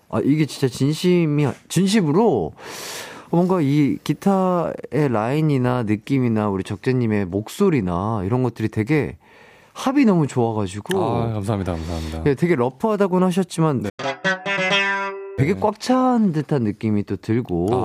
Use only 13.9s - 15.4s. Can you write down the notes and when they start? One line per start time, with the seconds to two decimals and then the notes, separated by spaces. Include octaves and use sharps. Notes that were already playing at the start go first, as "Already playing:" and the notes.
13.99 B2
14.03 C3
14.24 F#3
14.46 G3
14.58 F#3
14.70 G3